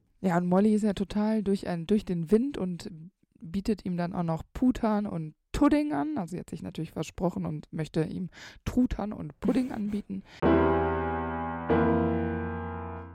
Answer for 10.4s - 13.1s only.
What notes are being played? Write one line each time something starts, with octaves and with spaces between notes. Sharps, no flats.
E2 E3 G3 C4 E4
F2 E3 A#3 E4